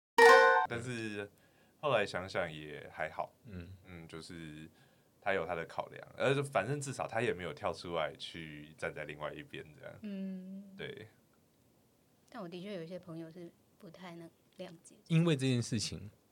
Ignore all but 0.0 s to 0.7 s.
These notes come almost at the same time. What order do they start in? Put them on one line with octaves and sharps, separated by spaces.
A#4 A5 F#5 C5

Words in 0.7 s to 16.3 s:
但是后来想想也还好，嗯嗯，就是他有他的考量，而且反正至少他也没有跳出来去站在另外一边这样。嗯，对，但我的确有一些朋友是不太能谅解。因为这件事情